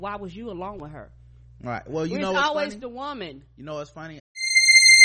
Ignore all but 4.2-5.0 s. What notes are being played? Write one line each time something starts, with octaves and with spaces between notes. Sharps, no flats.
C7